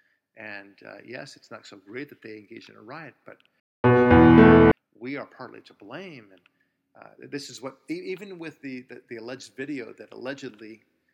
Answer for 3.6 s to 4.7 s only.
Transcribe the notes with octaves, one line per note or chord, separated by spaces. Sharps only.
B2
E2
A3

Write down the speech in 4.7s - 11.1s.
we are partly to blame. And uh, this is what, even with the, the, the alleged video that allegedly